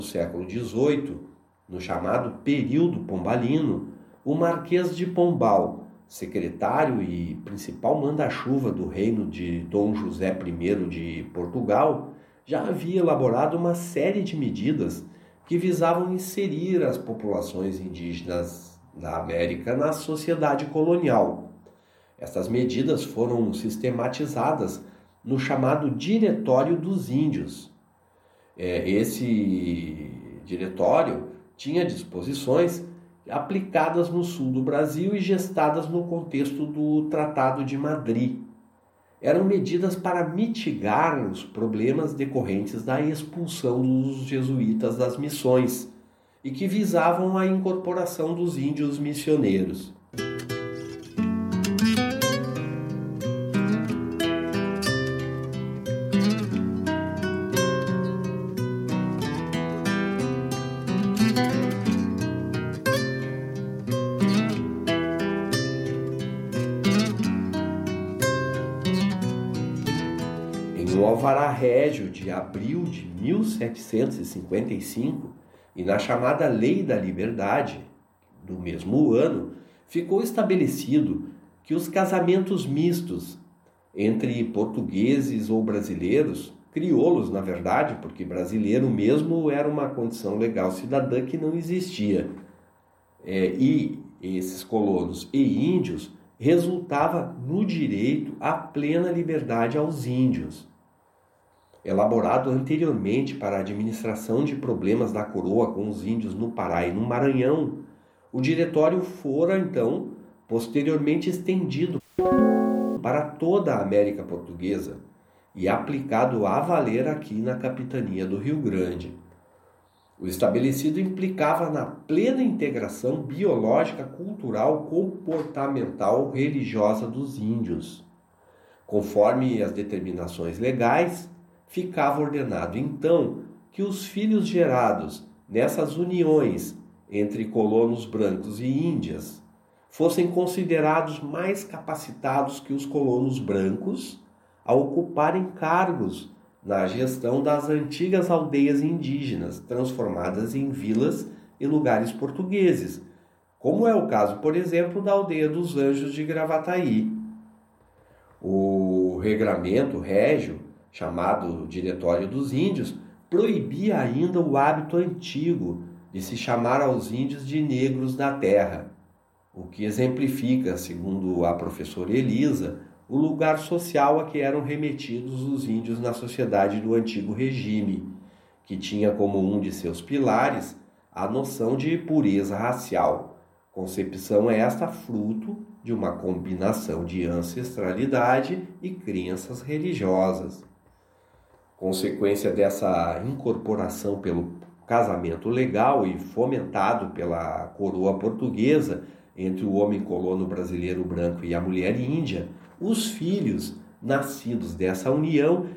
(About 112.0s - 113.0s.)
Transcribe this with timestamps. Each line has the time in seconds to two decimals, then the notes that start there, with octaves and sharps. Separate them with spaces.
112.19 F#4
112.25 C#5
112.32 C4
112.38 A3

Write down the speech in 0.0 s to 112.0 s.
século XVIII, no chamado período pombalino, o Marquês de Pombal secretário e principal manda-chuva do reino de Dom José I de Portugal, já havia elaborado uma série de medidas que visavam inserir as populações indígenas da América na sociedade colonial. Essas medidas foram sistematizadas no chamado Diretório dos Índios. É, esse diretório tinha disposições aplicadas no sul do Brasil e gestadas no contexto do Tratado de Madrid. Eram medidas para mitigar os problemas decorrentes da expulsão dos jesuítas das missões e que visavam a incorporação dos índios missioneiros. Régio de abril de 1755 e na chamada Lei da Liberdade do mesmo ano, ficou estabelecido que os casamentos mistos entre portugueses ou brasileiros, crioulos na verdade, porque brasileiro mesmo era uma condição legal cidadã que não existia, é, e esses colonos e índios resultava no direito à plena liberdade aos índios elaborado anteriormente para a administração de problemas da coroa com os índios no Pará e no Maranhão, o diretório fora então posteriormente estendido